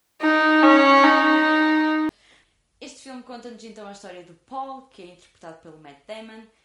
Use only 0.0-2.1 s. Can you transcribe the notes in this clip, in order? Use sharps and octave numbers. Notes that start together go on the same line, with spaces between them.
D#4
C#4
D#4